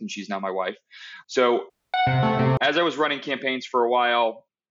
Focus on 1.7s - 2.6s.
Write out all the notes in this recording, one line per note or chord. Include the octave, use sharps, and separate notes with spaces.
F#5
C3
A3
C3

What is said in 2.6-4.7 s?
as I was running campaigns for a while,